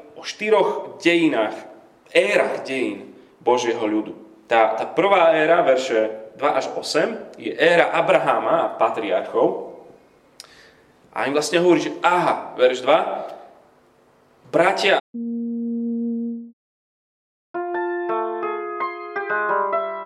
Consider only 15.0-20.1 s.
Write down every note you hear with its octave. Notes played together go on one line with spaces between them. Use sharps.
A#3
F4
A5
A3
G#4
C6
G4
G#3
G3
E5